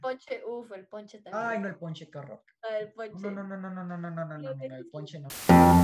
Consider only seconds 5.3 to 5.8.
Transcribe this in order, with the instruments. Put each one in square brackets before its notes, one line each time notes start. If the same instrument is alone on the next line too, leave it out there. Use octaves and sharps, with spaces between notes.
[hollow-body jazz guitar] F2